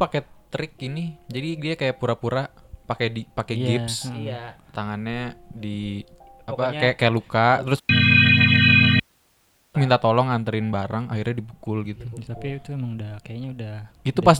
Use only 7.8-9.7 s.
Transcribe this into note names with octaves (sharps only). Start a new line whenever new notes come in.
G2 B2 D#3 G#3 B3